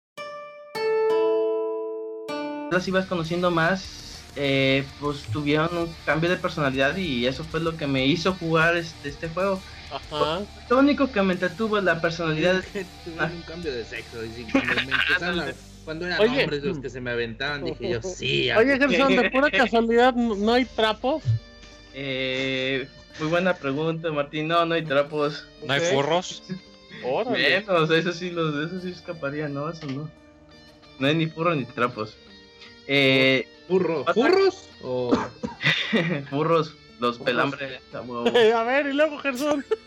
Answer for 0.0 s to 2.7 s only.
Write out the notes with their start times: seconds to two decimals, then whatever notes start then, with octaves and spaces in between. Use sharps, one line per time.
0.17 D5
0.75 A4
1.10 E4
2.28 D4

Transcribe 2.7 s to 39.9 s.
los ibas conociendo más, eh, pues tuvieron un cambio de personalidad y eso fue lo que me hizo jugar este, este juego. Ajá. Lo único que me entretuvo es la personalidad. Tuvieron un cambio de sexo. y cuando, me empezaron a- cuando eran Oye. hombres los que se me aventaban, dije yo, sí. a- Oye, Gerson, de pura casualidad, ¿no hay trapos? Eh, muy buena pregunta, Martín. No, no hay trapos. ¿No hay Ok. furros? Órale. Menos, eso sí, los, eso sí escaparía, no, eso no. No hay ni furro ni trapos. Eh, ¿Furro? ¿Furros? O... furros, los pelambres. a huevo. A ver, y luego Gerson.